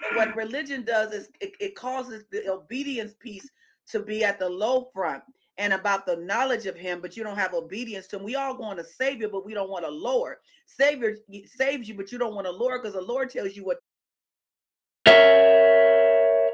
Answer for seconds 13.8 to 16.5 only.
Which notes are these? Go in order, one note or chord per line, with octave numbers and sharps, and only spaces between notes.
A#4 C#5 E5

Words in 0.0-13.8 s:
Mm. What religion does is it, it causes the obedience piece to be at the low front and about the knowledge of him, but you don't have obedience to him. We all want a savior, but we don't want a Lord. Savior saves you, but you don't want a Lord because the Lord tells you what